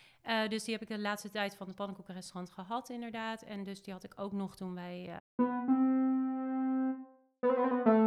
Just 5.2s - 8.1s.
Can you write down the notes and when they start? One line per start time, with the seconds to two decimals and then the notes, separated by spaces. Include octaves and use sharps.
5.39 B3
5.68 C4
7.43 B3
7.49 C4
7.57 B3
7.64 C4
7.71 B3
7.86 A3